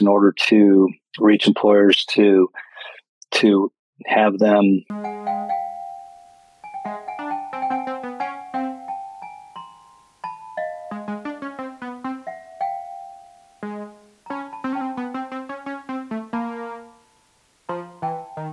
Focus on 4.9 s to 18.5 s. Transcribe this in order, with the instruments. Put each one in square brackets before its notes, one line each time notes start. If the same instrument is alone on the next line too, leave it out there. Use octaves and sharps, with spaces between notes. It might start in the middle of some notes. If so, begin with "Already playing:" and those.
Already playing: [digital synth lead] G#3
[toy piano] F#5 G#5
F5 G5
F5 G5
G#5
G5
[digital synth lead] G#3 [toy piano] E5 F#5
[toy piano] F#5 G#5
[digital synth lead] D4 [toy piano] A#5
[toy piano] G5 A5
[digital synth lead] C4 [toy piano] G#5
[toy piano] G5
[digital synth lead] C4 [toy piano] F#5 G#5
[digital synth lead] C4
B3
[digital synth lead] C#4 [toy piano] F#5 G#5
[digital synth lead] C4 [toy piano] F5 G5
[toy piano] G5 A5
G#5 A#5
A#5 C6
A5 B5
D#5 F5
[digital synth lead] G#3
G#3
D4
C#4
C4
B3
C4
[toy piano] E5 F#5
F5 G5
[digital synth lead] G#3
[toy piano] A#5
[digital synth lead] C#4 [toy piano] A5 B5
[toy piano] A5 B5
[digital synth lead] C4
[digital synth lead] C#4 [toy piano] G5 A5
[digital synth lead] C4
B3
C4
C4
C#4
C#4
C4
A3
[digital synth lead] A#3 [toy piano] A5 B5
[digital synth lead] F3 [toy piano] A#5 C6
[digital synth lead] E3 [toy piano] G5 A5
[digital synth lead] D#3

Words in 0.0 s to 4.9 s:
in order to reach employers to to have them